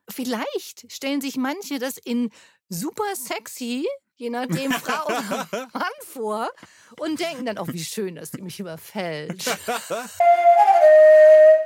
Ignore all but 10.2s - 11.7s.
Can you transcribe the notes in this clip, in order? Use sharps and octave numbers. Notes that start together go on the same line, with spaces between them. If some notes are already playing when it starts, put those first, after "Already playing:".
Already playing: F5
G#5
G5
F5
D#5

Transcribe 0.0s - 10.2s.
Vielleicht stellen sich manche das in super sexy, je nachdem Frau oder Mann vor und denken dann auch, wie schön, dass die mich überfällt.